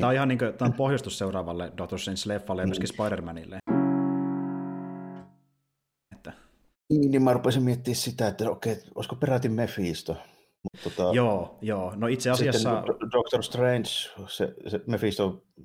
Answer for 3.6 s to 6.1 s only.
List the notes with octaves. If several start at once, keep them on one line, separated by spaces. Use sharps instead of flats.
C#3 F#3 C#4 E4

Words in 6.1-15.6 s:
Että... Niin, niin mä rupesin miettimään sitä, että okei, olisiko peräti Mephisto. Mutta tota, joo, joo, no itse asiassa... Doctor Strange, se, se Mephisto on